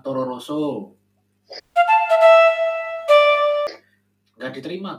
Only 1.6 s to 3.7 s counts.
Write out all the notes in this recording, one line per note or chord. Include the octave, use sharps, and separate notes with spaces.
F5
A5
E5
E5
D5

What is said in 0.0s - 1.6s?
Toro Rosso